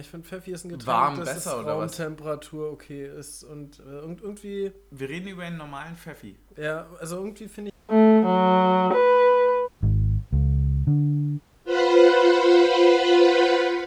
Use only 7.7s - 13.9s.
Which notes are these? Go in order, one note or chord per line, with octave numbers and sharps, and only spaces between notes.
A3
F#3
B4
G#1
C#2
D3
F4 B4 C5 F#5 B5